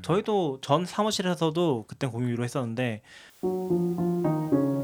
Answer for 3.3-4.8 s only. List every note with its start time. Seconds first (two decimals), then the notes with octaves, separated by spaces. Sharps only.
3.43 F#3 F#4
3.70 F3 F4
3.98 F3 F4
4.24 D#3 D#4
4.52 C#3 C#4